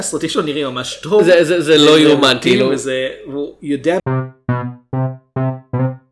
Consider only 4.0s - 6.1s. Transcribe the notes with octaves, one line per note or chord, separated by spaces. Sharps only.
C3
B2
C3
C3
B2
C3